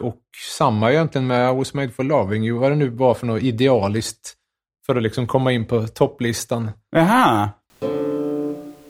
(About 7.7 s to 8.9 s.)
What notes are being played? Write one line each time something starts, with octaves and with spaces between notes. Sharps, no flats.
D3 F3 C#4 D4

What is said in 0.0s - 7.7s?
Och samma egentligen med I was made for loving you, vad det nu var för något idealiskt. För att liksom komma in på topplistan. Jaha.